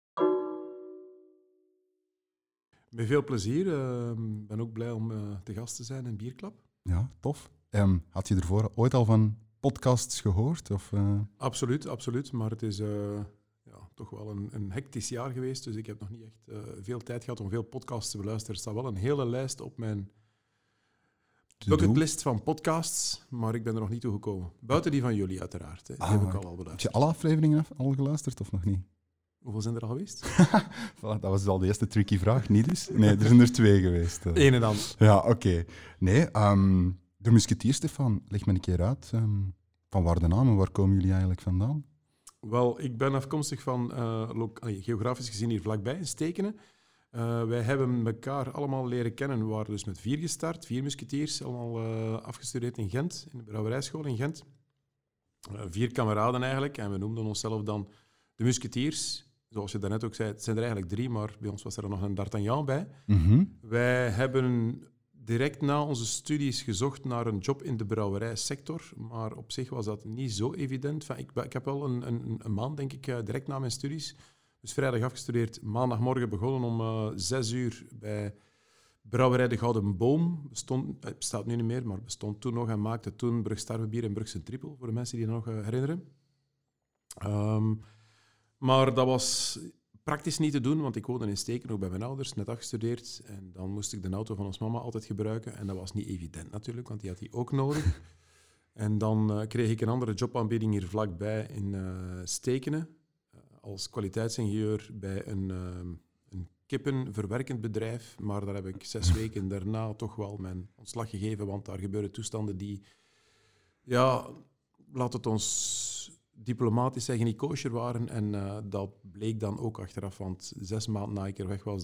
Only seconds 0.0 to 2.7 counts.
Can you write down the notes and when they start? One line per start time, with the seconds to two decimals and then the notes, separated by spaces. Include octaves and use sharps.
0.17 D#4 F#4 B4 D5 B5 D6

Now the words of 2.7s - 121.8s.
Met veel plezier. Ik uh, ben ook blij om uh, te gast te zijn in Bierklap. Ja, tof. Um, had je ervoor ooit al van podcasts gehoord? Of, uh... Absoluut, absoluut. Maar het is ja, toch wel een, een hectisch jaar geweest. Dus ik heb nog niet echt uh, veel tijd gehad om veel podcasts te beluisteren. Er staat wel een hele lijst op mijn bucketlist van podcasts, maar ik ben er nog niet toe gekomen. Buiten die van jullie, uiteraard. Hè. Die ah, heb ik al, al beluisterd. Heb je alle afleveringen al geluisterd of nog niet? Hoeveel zijn er al geweest? voilà, dat was al de eerste tricky vraag, niet dus? Nee, er zijn er twee geweest. Uh. Eén en dan. Ja, oké. Okay. Nee, um, de musketier, Stefan, leg me een keer uit. Um, van waar de namen, waar komen jullie eigenlijk vandaan? Wel, ik ben afkomstig van, uh, geografisch gezien hier vlakbij, in Stekenen. Uh, wij hebben elkaar allemaal leren kennen. We waren dus met vier gestart, vier musketiers, allemaal uh, afgestudeerd in Gent, in de brouwerijschool in Gent. vier kameraden eigenlijk, en we noemden onszelf dan de musketiers. Zoals je daarnet ook zei, het zijn er eigenlijk drie, maar bij ons was er nog een D'Artagnan bij. Mm -hmm. Wij hebben direct na onze studies gezocht naar een job in de brouwerijsector, maar op zich was dat niet zo evident. Enfin, ik, heb wel een, een, een, maand, denk ik, direct na mijn studies, dus vrijdag afgestudeerd, maandagmorgen begonnen om uh, zes uur bij Brouwerij de Gouden Boom. Bestond, het bestaat nu niet meer, maar bestond toen nog en maakte toen Brugstarwebier en Brugse Trippel, voor de mensen die dat nog herinneren. Um, maar dat was praktisch niet te doen, want ik woonde in Steken, ook bij mijn ouders, net afgestudeerd. En dan moest ik de auto van ons mama altijd gebruiken. En dat was niet evident natuurlijk, want die had die ook nodig. en dan uh, kreeg ik een andere jobaanbieding hier vlakbij in uh, Stekenen. Uh, als kwaliteitsingenieur bij een, een kippenverwerkend bedrijf. Maar daar heb ik zes weken daarna toch wel mijn ontslag gegeven, want daar gebeuren toestanden die... Ja, laat het ons diplomatisch zeggen niet kosher waren. En eh, dat bleek dan ook achteraf, want zes maanden na ik er weg was,